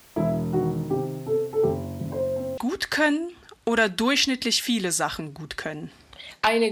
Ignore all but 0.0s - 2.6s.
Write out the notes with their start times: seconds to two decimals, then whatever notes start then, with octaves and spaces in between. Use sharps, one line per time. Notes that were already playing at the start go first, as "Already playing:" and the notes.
0.16 E1 E4
0.53 D#3 F#4
0.90 C3 G4
1.26 C3 A4
1.53 A4
1.63 F#1 G4
2.00 F#1
2.12 C5
2.36 C4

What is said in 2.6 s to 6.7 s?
gut können oder durchschnittlich viele Sachen gut können? Eine,